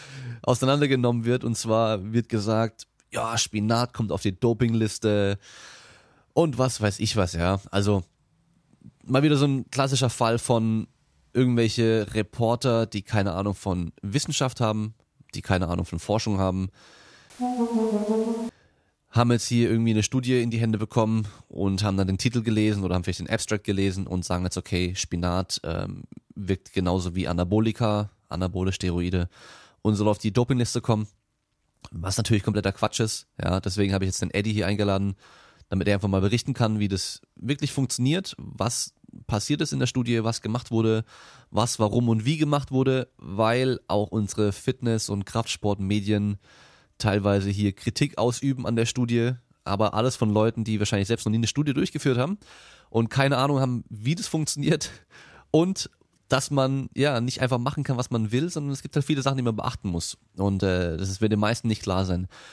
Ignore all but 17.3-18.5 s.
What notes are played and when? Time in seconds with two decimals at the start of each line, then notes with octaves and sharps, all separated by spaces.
17.39 B3
17.57 A#3
17.74 A3
17.90 G#3
18.07 A3
18.24 A#3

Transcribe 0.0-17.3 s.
auseinandergenommen wird. Und zwar wird gesagt, ja, Spinat kommt auf die Dopingliste und was weiß ich was, ja. Also mal wieder so ein klassischer Fall von irgendwelche Reporter, die keine Ahnung von Wissenschaft haben, die keine Ahnung von Forschung haben,